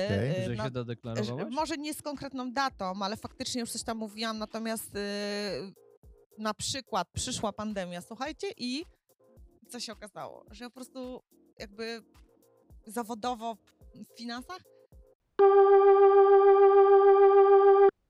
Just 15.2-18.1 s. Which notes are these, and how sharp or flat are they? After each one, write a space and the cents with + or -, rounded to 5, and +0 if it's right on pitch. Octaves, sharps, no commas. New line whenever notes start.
G4 +15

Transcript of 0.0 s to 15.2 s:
Okej. y, Że no- się zadeklarowałaś? Że- Może nie z konkretną datą, ale faktycznie już coś tam mówiłam, natomiast y, na przykład przyszła pandemia, słuchajcie, i co się okazało? Że ja po prostu jakby zawodowo w finansach